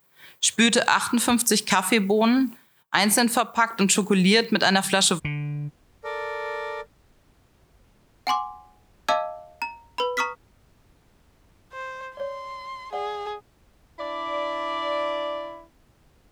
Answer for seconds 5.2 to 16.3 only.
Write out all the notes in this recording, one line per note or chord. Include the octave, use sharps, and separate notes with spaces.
D3
A4 A#4 D5
F#5 G#5 C6 D6
D#5 F5 A5 D6 E6 G#6
A#5
B4 B5
A#5 C#6 D#6 F6 B6
C5
C#5 D5 C6
G#4 D5 F#5
D4 E4 D5